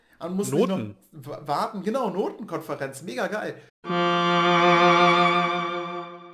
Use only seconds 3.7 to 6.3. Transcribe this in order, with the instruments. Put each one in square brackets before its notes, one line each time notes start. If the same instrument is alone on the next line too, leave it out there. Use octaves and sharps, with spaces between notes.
[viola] F3 D6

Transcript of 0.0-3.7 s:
und musst Noten. noch warten. Genau, Notenkonferenz, mega geil.